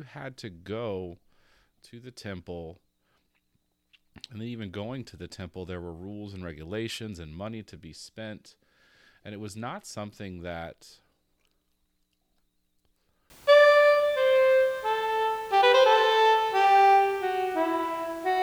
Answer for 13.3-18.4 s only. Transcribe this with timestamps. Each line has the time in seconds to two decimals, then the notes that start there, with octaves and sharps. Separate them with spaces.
13.48 D5
14.16 C5
14.84 A4
15.52 G4
15.62 B4
15.74 C5
15.86 A4
16.54 G4
17.21 F#4
17.56 E4
18.25 F#4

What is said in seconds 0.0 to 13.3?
had to go to the temple. And then, even going to the temple, there were rules and regulations and money to be spent. And it was not something that